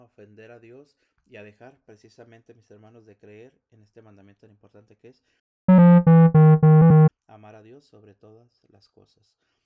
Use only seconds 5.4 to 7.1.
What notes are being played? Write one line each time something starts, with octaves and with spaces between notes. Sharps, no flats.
F#3
F3
E3
D#3
D#3
E3
D#3